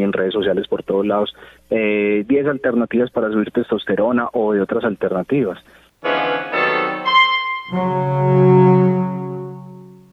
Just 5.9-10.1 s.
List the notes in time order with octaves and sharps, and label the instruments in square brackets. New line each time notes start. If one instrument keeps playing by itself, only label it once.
[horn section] D3 E3 F3 G#3 B3 C#4
D#3 F#3 G3 B3 C4 A4
C6
[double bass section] C#3 F#3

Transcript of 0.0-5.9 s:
y en redes sociales por todos lados, 10 eh, alternativas para subir testosterona o de otras alternativas.